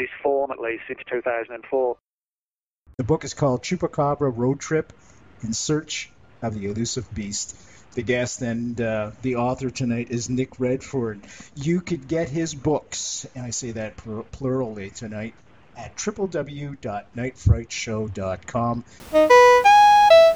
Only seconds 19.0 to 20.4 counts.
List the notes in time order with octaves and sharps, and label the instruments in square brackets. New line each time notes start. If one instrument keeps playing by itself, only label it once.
[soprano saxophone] D#4
B4
G#5
E5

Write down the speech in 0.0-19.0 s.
this form, at least, since 2004. The book is called Chupacabra Road Trip in Search of the Elusive Beast. The guest and uh, the author tonight is Nick Redfern. You could get his books, and I say that plurally tonight, at www.nightfrightshow.com.